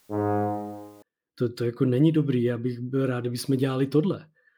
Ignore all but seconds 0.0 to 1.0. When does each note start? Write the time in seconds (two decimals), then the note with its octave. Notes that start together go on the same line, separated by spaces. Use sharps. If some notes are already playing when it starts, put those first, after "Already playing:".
0.10 G#2